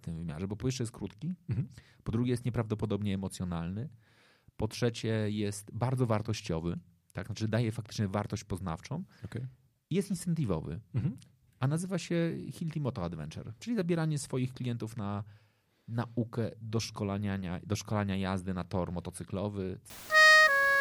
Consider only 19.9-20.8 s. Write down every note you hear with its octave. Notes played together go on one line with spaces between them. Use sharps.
D#5
C#5